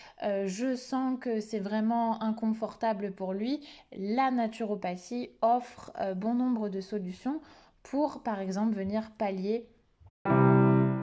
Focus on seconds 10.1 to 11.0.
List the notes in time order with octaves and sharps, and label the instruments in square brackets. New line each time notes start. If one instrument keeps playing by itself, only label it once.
[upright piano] C3 E3 G3